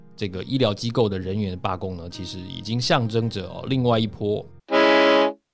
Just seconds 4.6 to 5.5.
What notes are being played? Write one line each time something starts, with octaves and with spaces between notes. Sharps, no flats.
G#3 C#4 E4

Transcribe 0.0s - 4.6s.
这个医疗机构的人员罢工呢，其实已经象征着哦另外一波